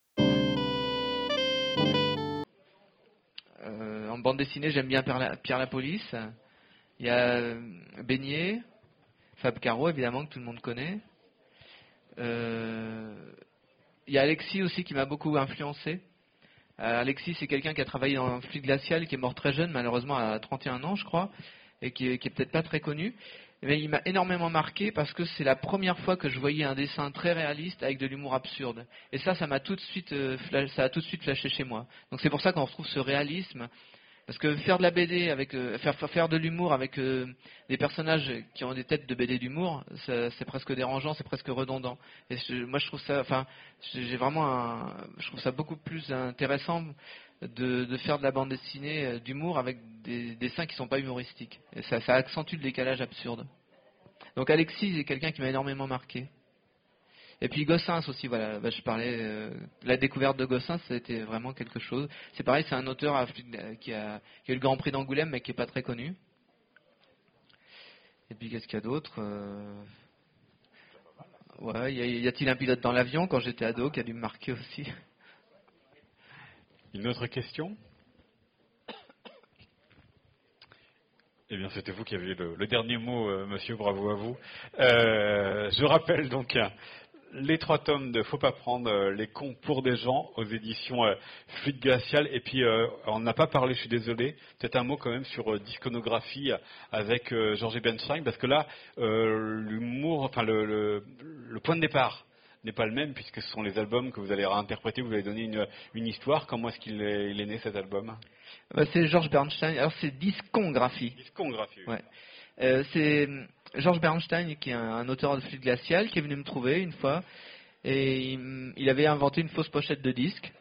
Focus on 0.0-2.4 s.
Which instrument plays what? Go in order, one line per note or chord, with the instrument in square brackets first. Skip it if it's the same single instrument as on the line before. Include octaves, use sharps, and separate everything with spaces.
[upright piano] D2 C3 G3 D4 [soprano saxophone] C5
[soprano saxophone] B4
D5
C5
[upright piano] G2 D3 A3 D4 G4 [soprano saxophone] B4
[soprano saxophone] C5
B4
A4